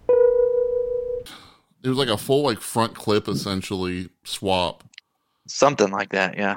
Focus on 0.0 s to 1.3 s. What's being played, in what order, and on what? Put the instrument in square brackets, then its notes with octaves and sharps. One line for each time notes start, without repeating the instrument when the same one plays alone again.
[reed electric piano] A#4 B4